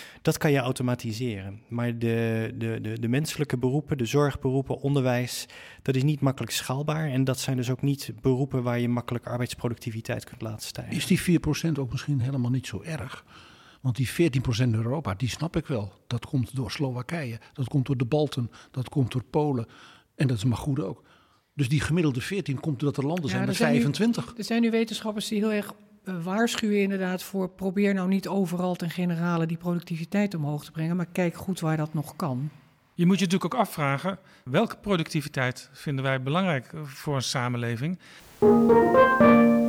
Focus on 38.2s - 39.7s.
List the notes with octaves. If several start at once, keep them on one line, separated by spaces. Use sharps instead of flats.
A#3 G#4
A#4
F4
C5
A#3 D5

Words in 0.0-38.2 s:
Dat kan je automatiseren. Maar de, de, de, de menselijke beroepen, de zorgberoepen, onderwijs, dat is niet makkelijk schaalbaar. En dat zijn dus ook niet beroepen waar je makkelijk arbeidsproductiviteit kunt laten stijgen. Is die 4% ook misschien helemaal niet zo erg? Want die 14% in Europa, die snap ik wel. Dat komt door Slowakije, dat komt door de Balten, dat komt door Polen. En dat is maar goed ook. Dus die gemiddelde 14 komt doordat er landen zijn met zijn nu- 25. er zijn nu wetenschappers die heel erg eh, waarschuwen inderdaad voor... probeer nou niet overal ten generale die productiviteit omhoog te brengen... maar kijk goed waar dat nog kan. Je moet je natuurlijk ook afvragen, welke productiviteit vinden wij belangrijk voor een samenleving?